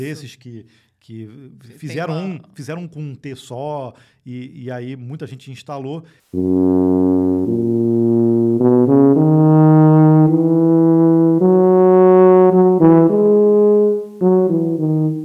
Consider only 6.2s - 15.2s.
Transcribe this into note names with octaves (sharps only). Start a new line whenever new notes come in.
F#2
A#2
B2
C#3
D#3
E3
F#3
F#3
E3
G#3
F#3
E3
D#3